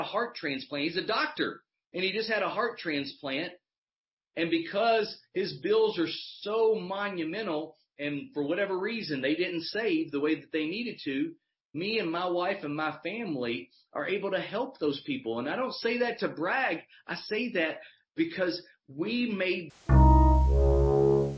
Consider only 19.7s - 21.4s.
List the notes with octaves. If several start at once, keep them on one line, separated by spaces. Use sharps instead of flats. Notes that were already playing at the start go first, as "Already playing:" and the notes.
C2 D#4 E4 A#5
C#2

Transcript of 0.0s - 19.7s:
a heart transplant. He's a doctor and he just had a heart transplant. And because his bills are so monumental and for whatever reason they didn't save the way that they needed to, me and my wife and my family are able to help those people. And I don't say that to brag. I say that because we made